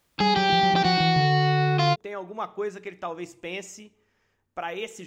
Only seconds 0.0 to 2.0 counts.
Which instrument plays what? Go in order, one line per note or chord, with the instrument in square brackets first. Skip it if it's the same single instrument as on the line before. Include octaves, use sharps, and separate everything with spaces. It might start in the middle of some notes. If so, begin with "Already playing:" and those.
[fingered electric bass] G3 [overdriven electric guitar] G#4
[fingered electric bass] F#3 [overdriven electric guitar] G4
[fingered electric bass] F3
F#3
F3
[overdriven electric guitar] G4
[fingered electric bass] F3 [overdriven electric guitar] F#4
[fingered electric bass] E3
D3
[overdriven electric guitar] F4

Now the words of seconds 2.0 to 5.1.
tem alguma coisa que ele talvez pense para esse